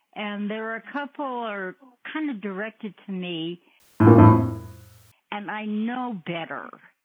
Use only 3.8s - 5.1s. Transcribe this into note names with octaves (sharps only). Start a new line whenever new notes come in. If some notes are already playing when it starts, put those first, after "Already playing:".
A2
G2 A#2
F2 A2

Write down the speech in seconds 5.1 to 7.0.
and I know better,